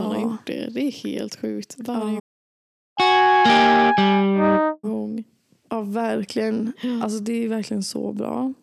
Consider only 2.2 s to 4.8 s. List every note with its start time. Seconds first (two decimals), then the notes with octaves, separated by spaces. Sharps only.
3.00 F#4 G#5
3.45 A#3 G4
3.98 G3
4.38 D#4